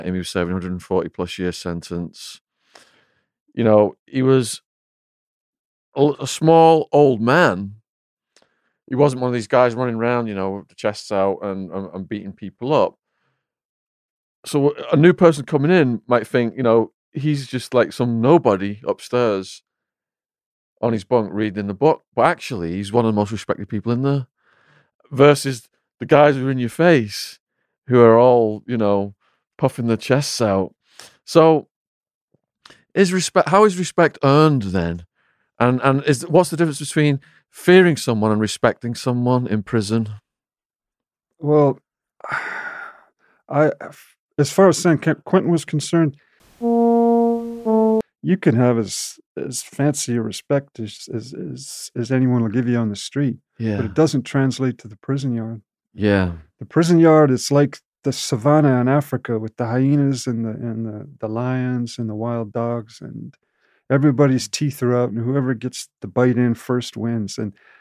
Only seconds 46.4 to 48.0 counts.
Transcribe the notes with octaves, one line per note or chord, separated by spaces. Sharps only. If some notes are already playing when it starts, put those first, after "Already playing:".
A#3
A3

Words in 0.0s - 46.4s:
him. He was serving 140 plus year sentence. You know, he was a, small old man. He wasn't one of these guys running around, you know, with the chests out and, and, and beating people up. So a new person coming in might think, you know, he's just like some nobody upstairs on his bunk reading the book, but actually he's one of the most respected people in there. Versus the guys who are in your face, who are all you know puffing their chests out. So, is respect? How is respect earned then? And and is what's the difference between fearing someone and respecting someone in prison? Well, I, as far as San Quentin was concerned,